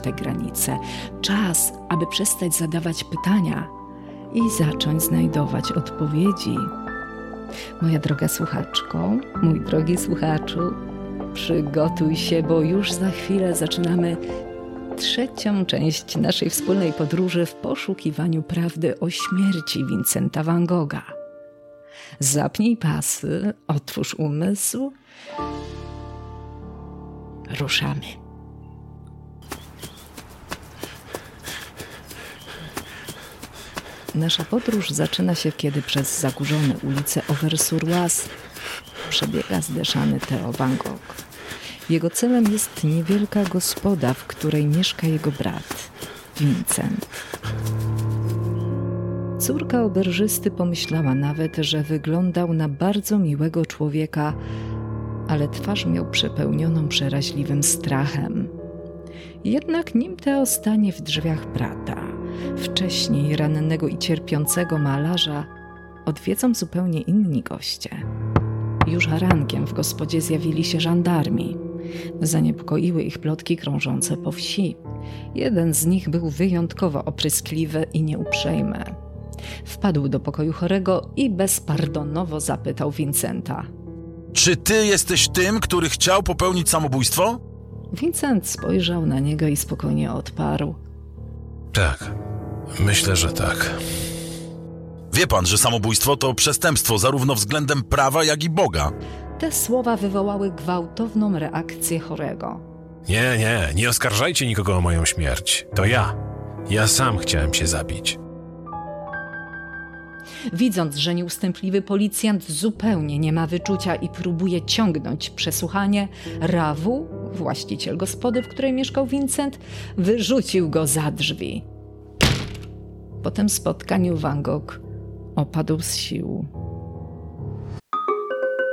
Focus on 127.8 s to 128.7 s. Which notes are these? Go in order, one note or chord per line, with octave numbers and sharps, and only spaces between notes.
D#6
G#4
C5
C5
C5